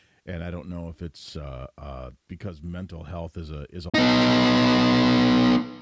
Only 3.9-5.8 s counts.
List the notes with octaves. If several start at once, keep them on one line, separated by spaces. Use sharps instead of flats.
B3 D#4